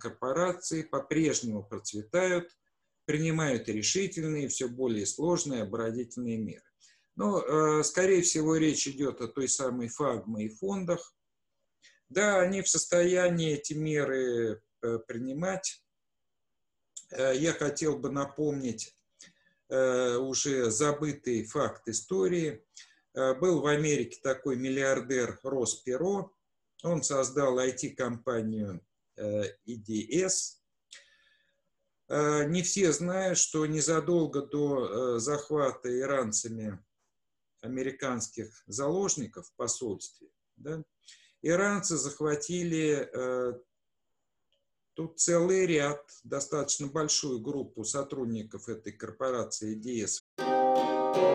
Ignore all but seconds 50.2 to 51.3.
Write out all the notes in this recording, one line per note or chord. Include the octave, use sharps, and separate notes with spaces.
C4 D#4 G4
C4 D#4 G4
C#3 F#3 A#3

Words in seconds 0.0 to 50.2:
корпораций по-прежнему процветают, принимают решительные, все более сложные оборонительные меры. Но, э, скорее всего, речь идет о той самой фагме и фондах, да, они в состоянии эти меры э, принимать. Э, я хотел бы напомнить уже забытый факт истории. Был в Америке такой миллиардер Рос Перо. Он создал IT-компанию EDS. Не все знают, что незадолго до захвата иранцами американских заложников в посольстве, да, Иранцы захватили э, тут целый ряд, достаточно большую группу сотрудников этой корпорации ДС